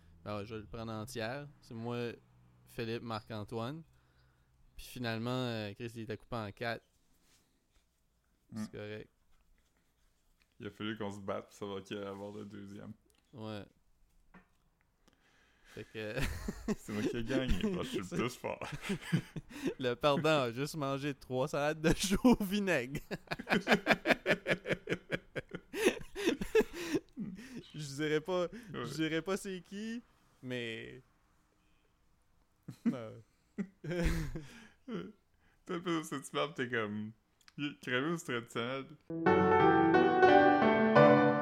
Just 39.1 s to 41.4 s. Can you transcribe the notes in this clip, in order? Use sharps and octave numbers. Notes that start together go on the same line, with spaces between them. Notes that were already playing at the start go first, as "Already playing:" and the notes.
Already playing: E3
F#2 F#4 A4
A4
E3 G4
B3 F#4
F#4
D4 G4
A3
D3 B4 D5